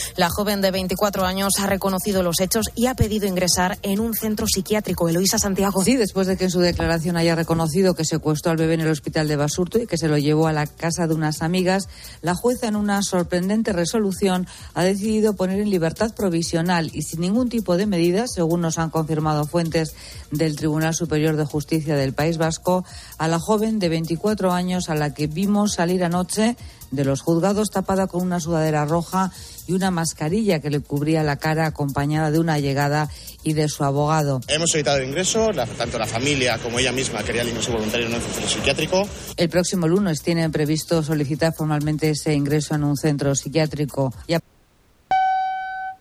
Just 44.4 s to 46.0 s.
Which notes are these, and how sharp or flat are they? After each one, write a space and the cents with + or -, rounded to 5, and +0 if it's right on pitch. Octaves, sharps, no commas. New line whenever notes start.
F#5 +40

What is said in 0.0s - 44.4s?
La joven de 24 años ha reconocido los hechos y ha pedido ingresar en un centro psiquiátrico. Eloísa Santiago. Sí, después de que en su declaración haya reconocido que secuestró al bebé en el hospital de Basurto y que se lo llevó a la casa de unas amigas, la jueza, en una sorprendente resolución, ha decidido poner en libertad provisional y sin ningún tipo de medida, según nos han confirmado fuentes del Tribunal Superior de Justicia del País Vasco, a la joven de 24 años a la que vimos salir anoche de los juzgados tapada con una sudadera roja y una mascarilla que le cubría la cara acompañada de una llegada y de su abogado. Hemos solicitado el ingreso, la- tanto la familia como ella misma quería el ingreso voluntario en un centro psiquiátrico. El próximo lunes tienen previsto solicitar formalmente ese ingreso en un centro psiquiátrico y a